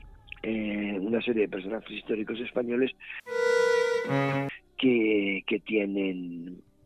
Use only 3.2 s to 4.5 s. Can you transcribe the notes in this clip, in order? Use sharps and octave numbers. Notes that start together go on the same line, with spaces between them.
A#4 B4
C#3